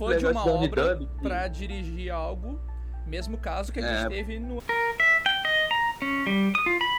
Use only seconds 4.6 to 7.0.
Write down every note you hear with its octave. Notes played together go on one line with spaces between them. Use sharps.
A#4
E5
G5
D#5
A#5
C#4
G3
D#6
F4
B5